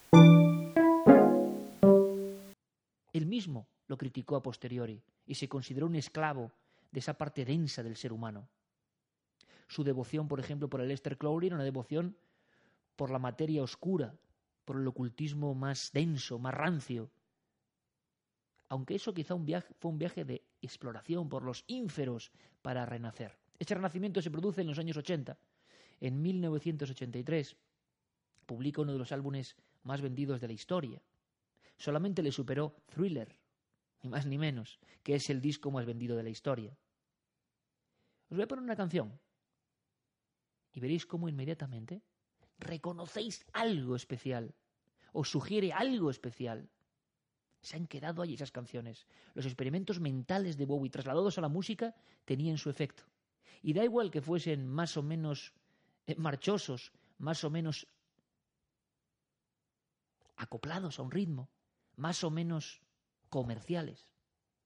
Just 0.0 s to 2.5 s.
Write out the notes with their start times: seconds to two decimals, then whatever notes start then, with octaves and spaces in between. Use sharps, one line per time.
0.13 E3 D4 D6
0.76 E4
1.06 D#3 G#3 B3 C#4 F4
1.83 G3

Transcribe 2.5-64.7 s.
Él mismo lo criticó a posteriori y se consideró un esclavo de esa parte densa del ser humano. Su devoción, por ejemplo, por el Lester Crowley era una devoción por la materia oscura, por el ocultismo más denso, más rancio. Aunque eso quizá un viaje, fue un viaje de exploración por los ínferos para renacer. Este renacimiento se produce en los años 80. En 1983 publica uno de los álbumes más vendidos de la historia. Solamente le superó Thriller, ni más ni menos, que es el disco más vendido de la historia. Os voy a poner una canción y veréis cómo inmediatamente reconocéis algo especial, os sugiere algo especial. Se han quedado ahí esas canciones. Los experimentos mentales de Bowie trasladados a la música tenían su efecto. Y da igual que fuesen más o menos eh, marchosos, más o menos acoplados a un ritmo, más o menos comerciales.